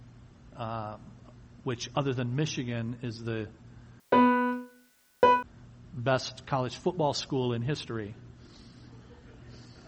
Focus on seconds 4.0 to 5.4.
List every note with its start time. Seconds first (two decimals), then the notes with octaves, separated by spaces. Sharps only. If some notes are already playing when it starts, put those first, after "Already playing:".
4.12 B3 B4
5.23 B4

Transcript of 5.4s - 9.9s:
best college football school in history.